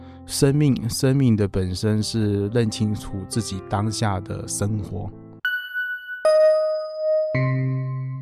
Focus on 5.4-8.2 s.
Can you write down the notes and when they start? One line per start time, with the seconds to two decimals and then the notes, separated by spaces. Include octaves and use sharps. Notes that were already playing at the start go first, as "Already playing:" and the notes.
5.45 F#6
6.25 D#5
7.35 C3